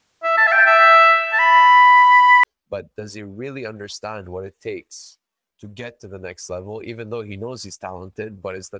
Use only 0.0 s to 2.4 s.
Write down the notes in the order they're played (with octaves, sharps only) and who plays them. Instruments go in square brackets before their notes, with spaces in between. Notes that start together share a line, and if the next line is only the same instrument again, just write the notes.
[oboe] E5
A5
E5
G5
E5
A5
B5